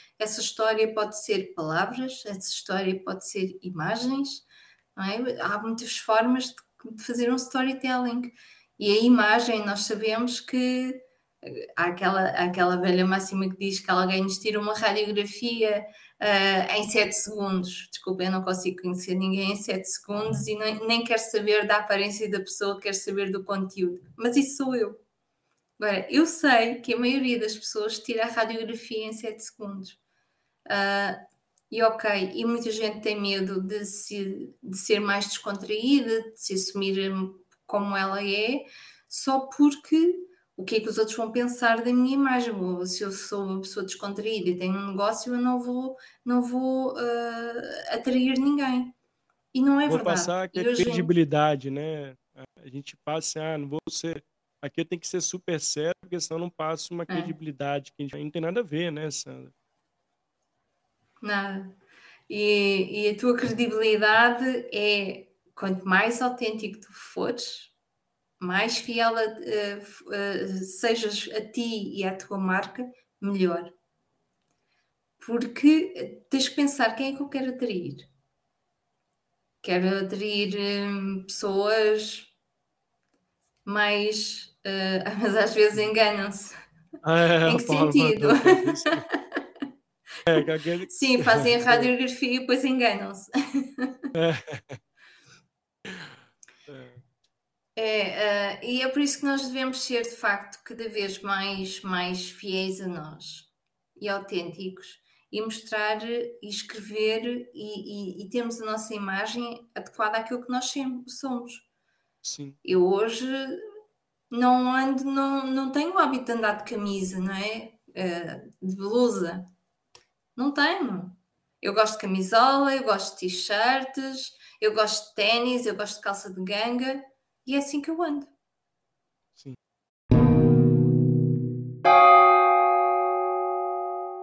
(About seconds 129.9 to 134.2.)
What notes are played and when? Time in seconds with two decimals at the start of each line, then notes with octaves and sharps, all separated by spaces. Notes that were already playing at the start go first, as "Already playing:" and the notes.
130.11 B2 D#3 A#3
131.85 F#4 C#5 F5 G5 G#5 D#6